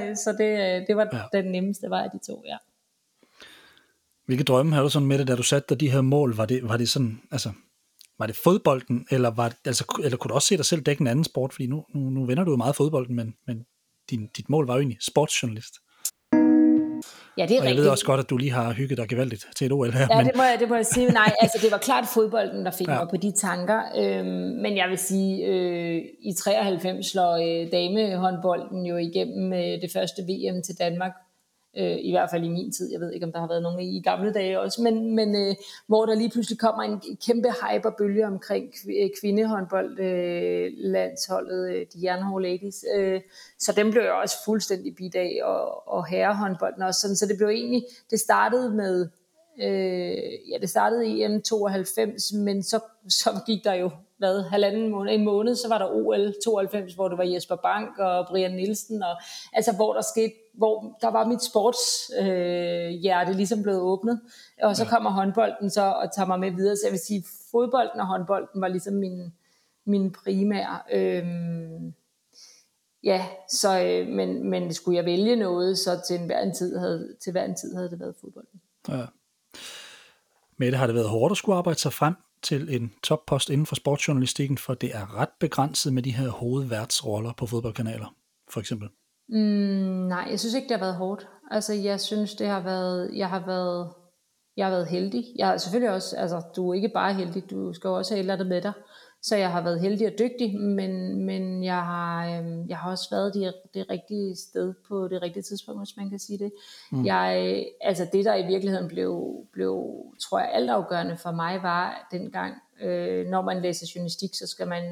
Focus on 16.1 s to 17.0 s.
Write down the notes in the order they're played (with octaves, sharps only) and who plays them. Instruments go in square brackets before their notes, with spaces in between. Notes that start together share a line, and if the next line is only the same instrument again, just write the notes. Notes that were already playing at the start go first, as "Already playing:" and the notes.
[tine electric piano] B3 D#4